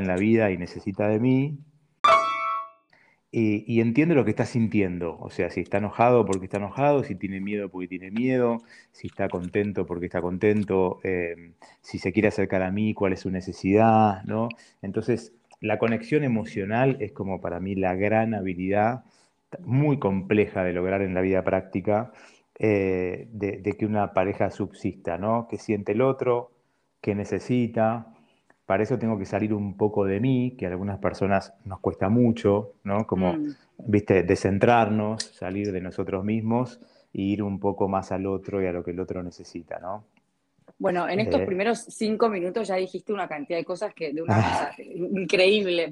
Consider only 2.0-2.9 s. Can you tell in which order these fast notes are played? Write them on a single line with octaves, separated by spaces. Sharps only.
D6 E5 C#6